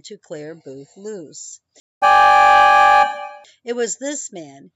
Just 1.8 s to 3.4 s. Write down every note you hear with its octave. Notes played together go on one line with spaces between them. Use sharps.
D5 G5 G#5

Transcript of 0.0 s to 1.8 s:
to Clare Boothe Luce.